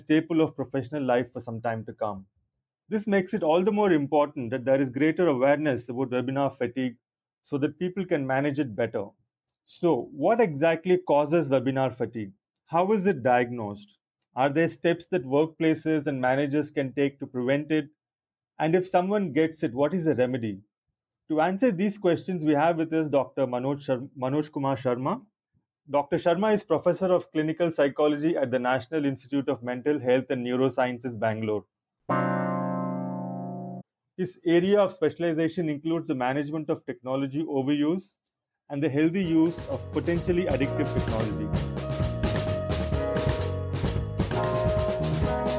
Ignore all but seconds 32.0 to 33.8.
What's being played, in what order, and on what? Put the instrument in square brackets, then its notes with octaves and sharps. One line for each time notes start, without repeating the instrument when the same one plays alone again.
[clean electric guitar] C3 F#3 C4 D4 D#4 F4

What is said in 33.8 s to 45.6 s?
His area of specialization includes the management of technology overuse and the healthy use of potentially addictive technology.